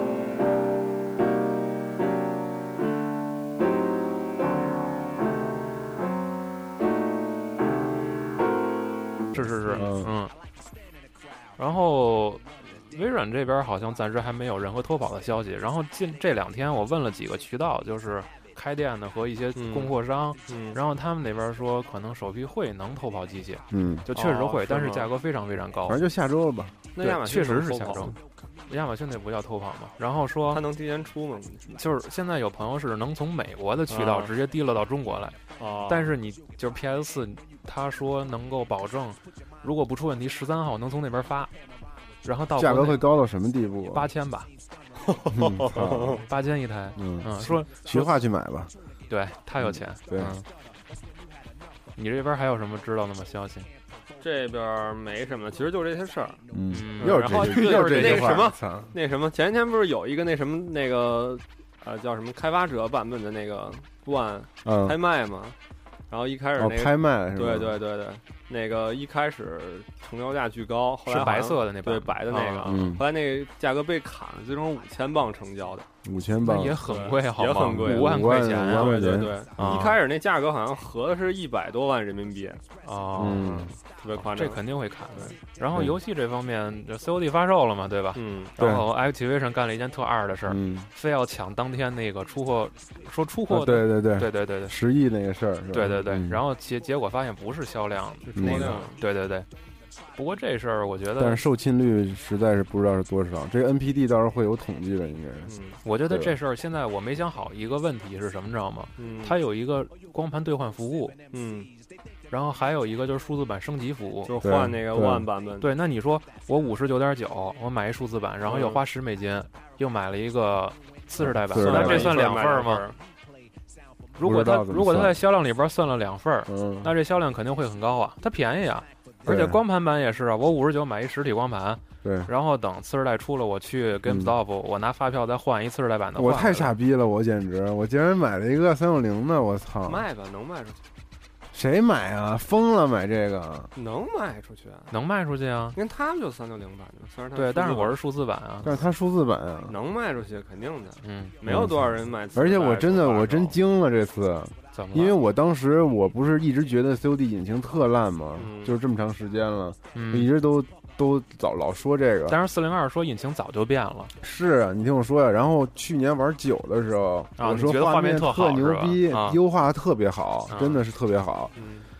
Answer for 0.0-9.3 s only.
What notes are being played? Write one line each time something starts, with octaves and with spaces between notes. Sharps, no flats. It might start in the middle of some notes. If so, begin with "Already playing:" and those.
Already playing: C2 A#2 A3 C4 G4
C2 C3 G3 A#3 D4
C3 G3 A#3 D#4 F#4
C3 F#3 A#3 D4 G4
D3 A3 D4
A2 F#3 C4 D#4 G4
D#2 D3 F#3 C4
D2 C3 D#3 A3 D#4
F#2 F#3 C4
A#2 A3 D#4 F#4
D2 C3 D#3 A3
A2 A3 C4 F#4 A#4
A2